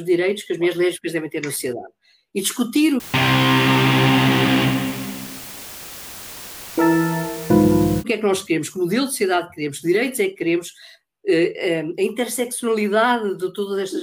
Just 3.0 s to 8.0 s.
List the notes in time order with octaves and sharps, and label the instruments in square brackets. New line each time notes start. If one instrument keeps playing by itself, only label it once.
[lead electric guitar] C2 C3
[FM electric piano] E3 A#4 E5 A5
B1 G#2 D#3 F3 F4 B4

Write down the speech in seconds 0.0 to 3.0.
direitos que as mulheres lésbicas devem ter na sociedade. E discutir o